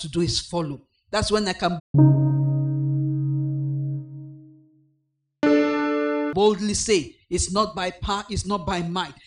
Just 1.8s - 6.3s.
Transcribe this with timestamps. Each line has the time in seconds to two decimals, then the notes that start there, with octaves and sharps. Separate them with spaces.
1.94 C#3 D#4
5.43 D4 A4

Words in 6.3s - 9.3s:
boldly say, It's not by power, it's not by might.